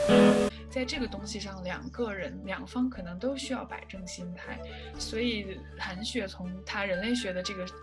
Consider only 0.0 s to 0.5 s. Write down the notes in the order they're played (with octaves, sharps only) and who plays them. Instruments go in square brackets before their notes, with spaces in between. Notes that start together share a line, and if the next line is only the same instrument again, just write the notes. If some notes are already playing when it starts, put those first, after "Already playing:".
Already playing: [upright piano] D5
[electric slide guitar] G#3 B3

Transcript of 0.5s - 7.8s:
在这个东西上，两个人两方可能都需要摆正心态。所以韩雪从他人类学的这个。